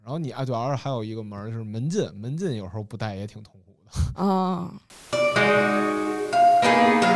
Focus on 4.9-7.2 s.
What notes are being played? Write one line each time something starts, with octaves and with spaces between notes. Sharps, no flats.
D5
G#3 D#4 F#4
F5
A#3 B3 D#4 G#4
F#3 F5